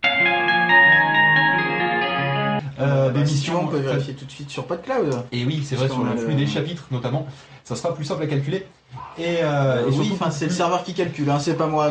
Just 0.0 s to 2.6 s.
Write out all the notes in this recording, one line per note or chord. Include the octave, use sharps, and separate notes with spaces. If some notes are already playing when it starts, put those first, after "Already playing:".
C#4 F5
F3
G#5
A#3
F3 G#5
C#4 A#5
D#3
G#5
G#3
D#3 A#5
C#4 G#5
F3
G#4
A#3
F4
F3
C#4 G#4
C#3
G#3